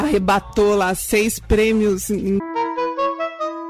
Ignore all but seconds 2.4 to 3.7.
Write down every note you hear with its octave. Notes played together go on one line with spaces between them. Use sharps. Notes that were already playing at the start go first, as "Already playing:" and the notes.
Already playing: E4
A#4
B4
C#5
E5
E4 D#5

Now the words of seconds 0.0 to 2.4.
arrebatou lá seis prêmios em